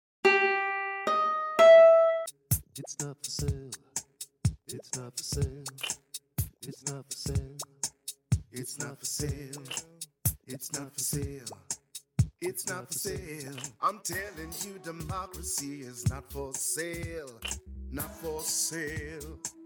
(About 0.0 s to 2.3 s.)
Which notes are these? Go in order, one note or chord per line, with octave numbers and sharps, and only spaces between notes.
G4
D#5
E5